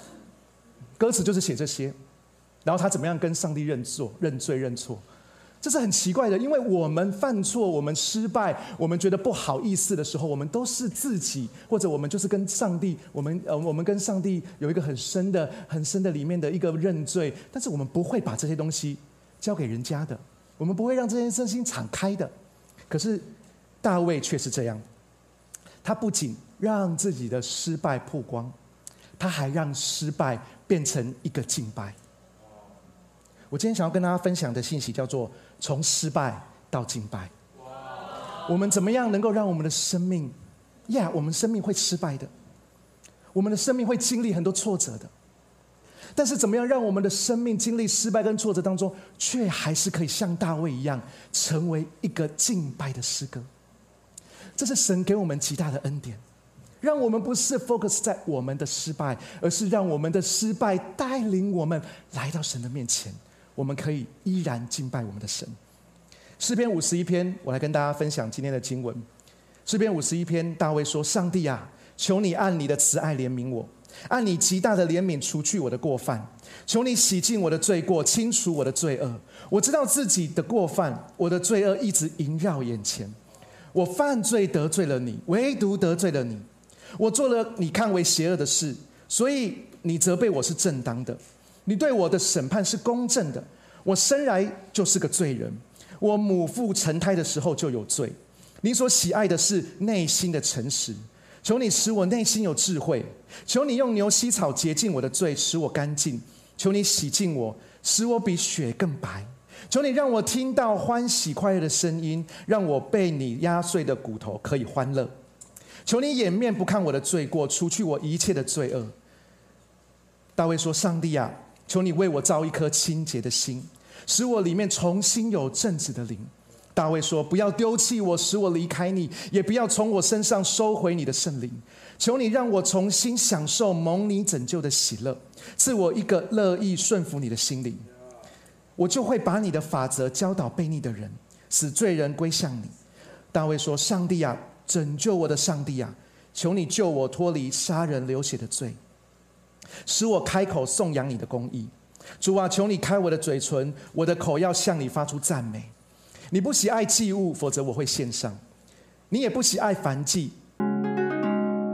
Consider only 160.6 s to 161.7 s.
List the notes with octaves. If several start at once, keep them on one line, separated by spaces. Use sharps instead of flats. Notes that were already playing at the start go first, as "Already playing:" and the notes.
Already playing: C#3 G#3 C#4 F#4
G#4
F#4
D#4
G#3 C#4